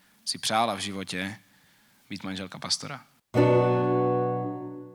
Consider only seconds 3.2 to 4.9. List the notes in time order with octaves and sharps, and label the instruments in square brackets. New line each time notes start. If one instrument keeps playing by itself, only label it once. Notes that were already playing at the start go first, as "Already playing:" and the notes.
[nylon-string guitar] B2 F#3 B3 D4 F#4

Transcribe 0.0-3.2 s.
si přála v životě být manželka pastora.